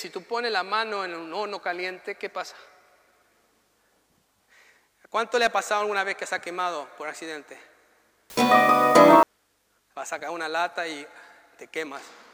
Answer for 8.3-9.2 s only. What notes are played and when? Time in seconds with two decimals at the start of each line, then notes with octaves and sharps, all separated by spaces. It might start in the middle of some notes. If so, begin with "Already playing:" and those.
8.37 D2 B3 B4
8.51 D5 D#5
8.69 D#6
8.95 E3 G3 D4 E4
9.08 D#4 E5 C#6